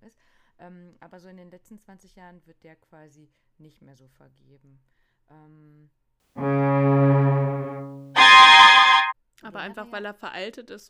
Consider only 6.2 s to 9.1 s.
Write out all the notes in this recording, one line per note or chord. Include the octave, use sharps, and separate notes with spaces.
C#3
G5 A#5 C6 D#6 G#6 A6